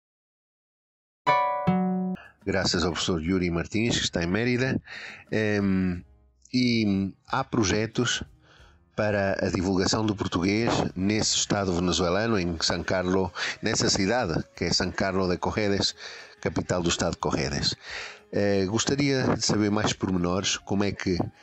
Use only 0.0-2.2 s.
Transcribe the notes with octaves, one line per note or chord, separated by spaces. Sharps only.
C#5 D5 F#5 B5
F#3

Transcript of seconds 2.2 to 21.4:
graças ao professor Yuri Martins que está em Mérida, eh, e há projetos para a divulgação do português nesse estado venezuelano, em San Carlos, nessa cidade, que é San Carlos de Corredes, capital do estado de Corredes. Eh, gostaria de saber mais pormenores como é que